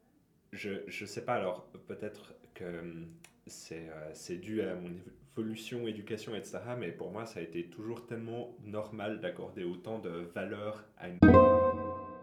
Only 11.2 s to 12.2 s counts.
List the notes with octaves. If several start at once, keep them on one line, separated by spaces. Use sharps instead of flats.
D#4
B3
C5